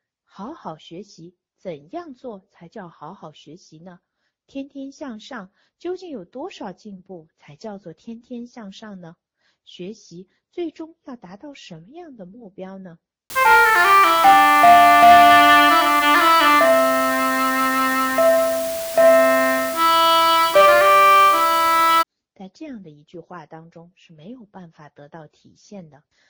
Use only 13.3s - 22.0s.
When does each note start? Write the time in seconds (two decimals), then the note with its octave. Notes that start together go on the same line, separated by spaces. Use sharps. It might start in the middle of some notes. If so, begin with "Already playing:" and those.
13.36 C5
13.45 A#4 A5
13.65 A4
13.76 F4
13.85 G4
14.05 E4
14.24 D4 G5
14.63 F5
15.03 F5
15.71 E4
15.82 D4
16.01 D4
16.15 F4
16.21 E4
16.41 D4
16.60 C4 E5
18.18 E5
18.97 C4 E5
19.76 E4
20.55 G4 D5
20.68 F4
20.81 G4
21.34 E4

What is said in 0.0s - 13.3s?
好好学习怎样做才叫好好学习呢？天天向上究竟有多少进步才叫做天天向上呢？学习最终要达到什么样的目标呢？